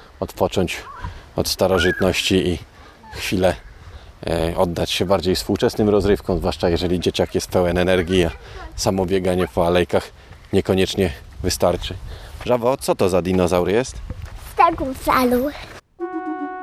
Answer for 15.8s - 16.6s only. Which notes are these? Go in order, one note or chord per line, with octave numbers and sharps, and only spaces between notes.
F4 F#4
E4
D#4
D4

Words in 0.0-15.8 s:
odpocząć od starożytności i chwilę e, oddać się bardziej współczesnym rozrywkom, zwłaszcza jeżeli dzieciak jest pełen energii, a samo bieganie po alejkach niekoniecznie wystarczy. Żawo, co to za dinozaur jest? Z tego zalu.